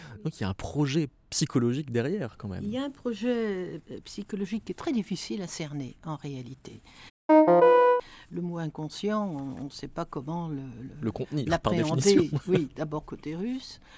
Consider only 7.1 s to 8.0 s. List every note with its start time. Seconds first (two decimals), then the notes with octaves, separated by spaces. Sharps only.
7.29 D#4
7.47 F3
7.61 B4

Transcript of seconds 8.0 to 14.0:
le mot inconscient, on ne sait pas comment le, le, contenir, l'appréhender. Oui, d'abord côté russe.